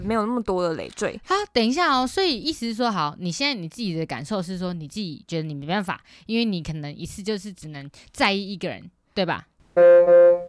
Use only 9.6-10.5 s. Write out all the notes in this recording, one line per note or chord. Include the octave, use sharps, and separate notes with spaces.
F3
F3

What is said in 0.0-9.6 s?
得没有那么多的累赘。好，等一下哦。所以意思是说，好，你现在你自己的感受是说，你自己觉得你没办法，因为你可能一次就是只能在意一个人，对吧？